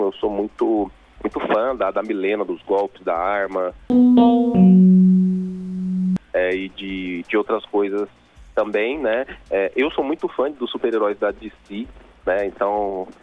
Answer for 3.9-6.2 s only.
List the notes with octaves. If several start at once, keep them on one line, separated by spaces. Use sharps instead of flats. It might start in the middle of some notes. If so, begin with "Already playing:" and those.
Already playing: B3
A#3
F#3